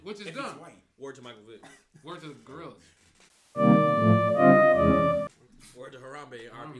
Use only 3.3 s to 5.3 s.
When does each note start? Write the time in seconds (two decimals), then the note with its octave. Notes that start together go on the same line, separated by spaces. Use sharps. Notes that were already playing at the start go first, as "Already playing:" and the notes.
3.57 C3 D#3 G3 A#3 D5
3.97 A2 F3 A3
4.36 D3 G3 C4 F4 D#5
4.76 E2 C3 E3 G#3 C#4 D5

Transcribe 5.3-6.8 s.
Word to Harambe. RP Harambe.